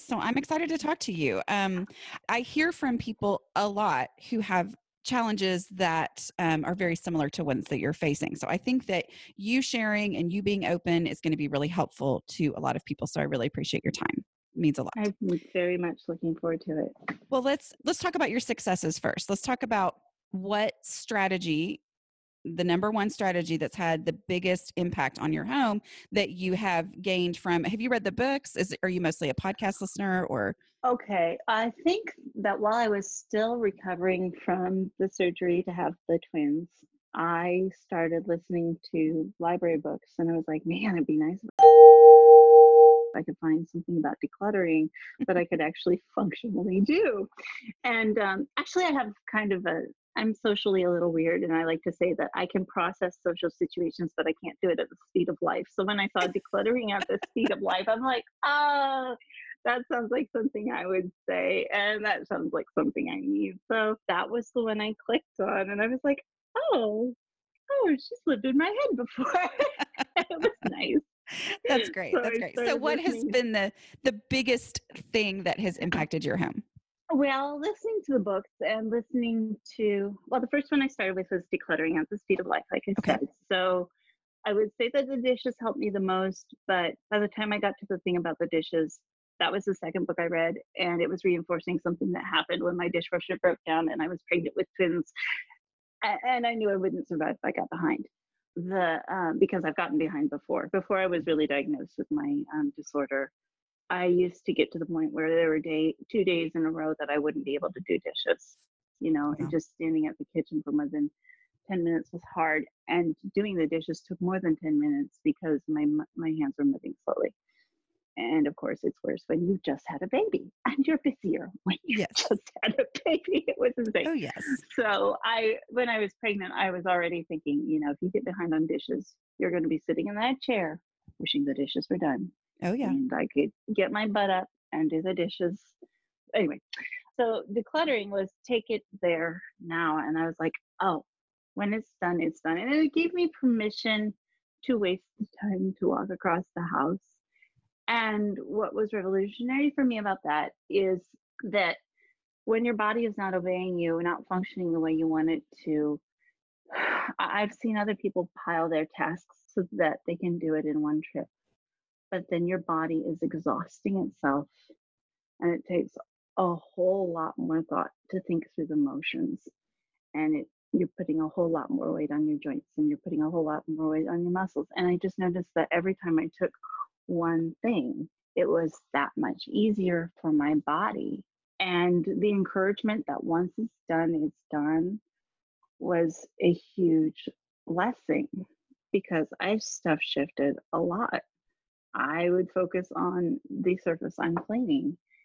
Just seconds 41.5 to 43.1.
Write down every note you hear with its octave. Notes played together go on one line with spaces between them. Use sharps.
A#4 G5